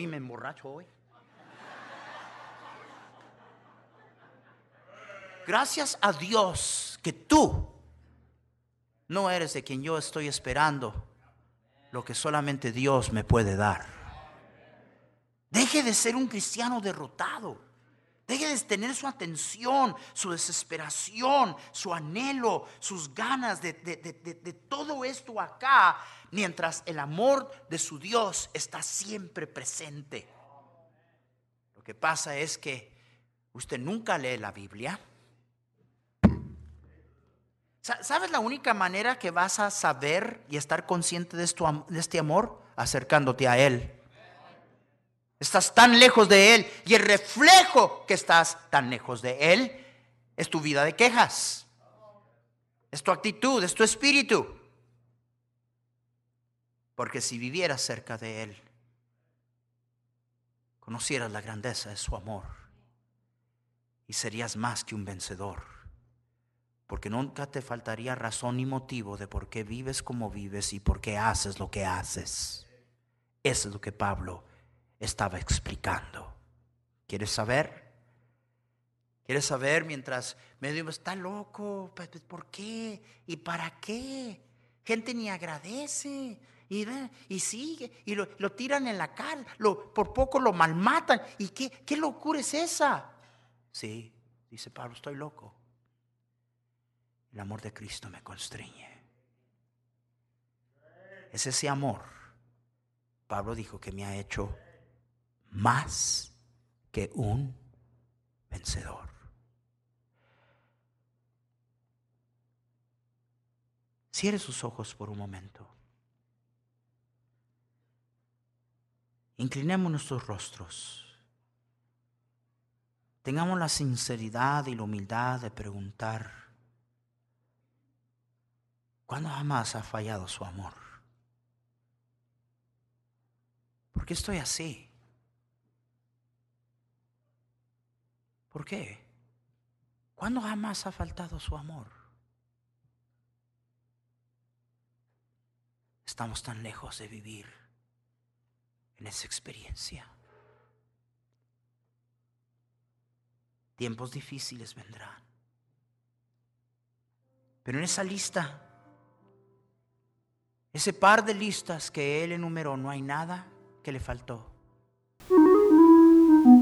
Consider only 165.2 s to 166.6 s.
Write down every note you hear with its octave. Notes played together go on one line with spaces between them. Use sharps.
F#4
D#4
F#4
G#4
D#4
E4
D#4
B3